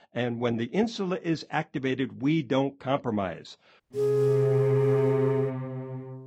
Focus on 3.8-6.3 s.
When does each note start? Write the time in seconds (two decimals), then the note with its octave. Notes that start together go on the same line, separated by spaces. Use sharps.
3.95 C3 G#4